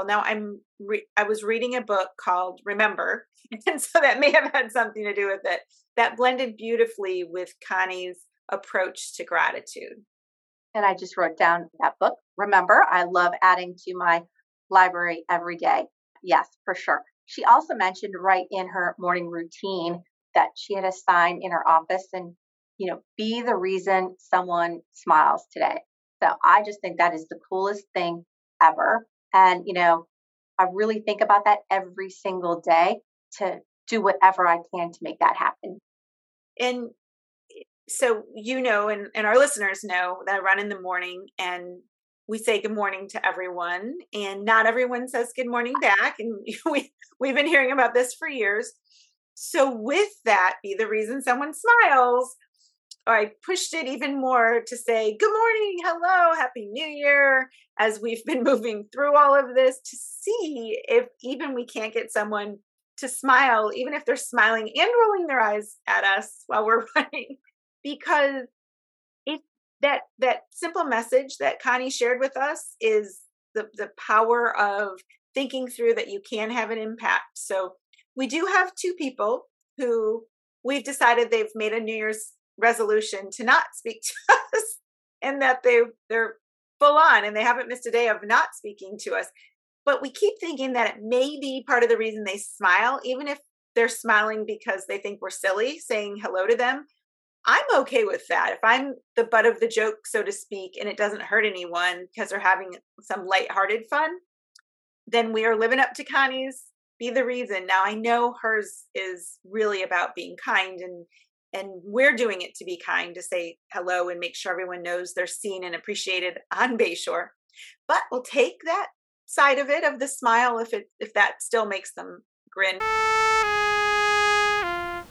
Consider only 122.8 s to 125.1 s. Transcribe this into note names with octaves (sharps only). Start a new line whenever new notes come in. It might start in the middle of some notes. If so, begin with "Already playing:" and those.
Already playing: A4
G#4
F4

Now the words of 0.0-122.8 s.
Now I'm re- I was reading a book called Remember, and so that may have had something to do with it. That blended beautifully with Connie's approach to gratitude. And I just wrote down that book. Remember, I love adding to my library every day. Yes, for sure. She also mentioned right in her morning routine that she had a sign in her office and you know, be the reason someone smiles today. So I just think that is the coolest thing ever. And, you know, I really think about that every single day to do whatever I can to make that happen. And eh, so, you know, and, and our listeners know that I run in the morning and we say good morning to everyone and not everyone says good morning back and we we've been hearing about this for years so with that be the reason someone smiles I pushed it even more to say, Good morning, hello, happy new year, as we've been moving through all of this to see if even we can't get someone to smile, even if they're smiling and rolling their eyes at us while we're running, because it that that simple message that Connie shared with us is the the power of thinking through that you can have an impact. So we do have two people who we've decided they've made a New Year's resolution to not speak to us and that they they're full on and they haven't missed a day of not speaking to us. But we keep thinking that it may be part of the reason they smile, even if they're smiling because they think we're silly saying hello to them. I'm okay with that. If I'm the butt of the joke, so to speak, and it doesn't hurt anyone because they're having some lighthearted fun, then we are living up to Connie's be the reason. Now I know hers is really about being kind and and we're doing it to be kind to say hello and make sure everyone knows they're seen and appreciated on Bayshore. But we'll take that side of it of the smile if it if that still makes them grin.